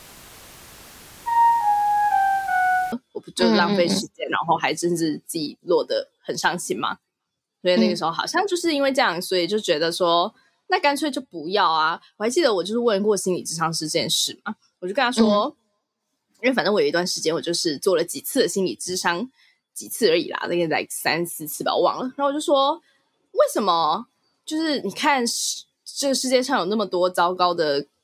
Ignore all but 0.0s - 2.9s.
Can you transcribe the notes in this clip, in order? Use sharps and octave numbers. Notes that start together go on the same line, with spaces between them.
A#5
G#5
G5
F#5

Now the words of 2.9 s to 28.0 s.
嗯、我不就浪费时间，嗯、然后还甚至自己落得很伤心吗？所以那个时候好像就是因为这样，所以就觉得说，那干脆就不要啊！我还记得我就是问过心理咨商师这件事嘛，我就跟他说，嗯、因为反正我有一段时间我就是做了几次的心理咨商，几次而已啦，那个来三四次吧，我忘了。然后我就说，为什么？就是你看，这个世界上有那么多糟糕的。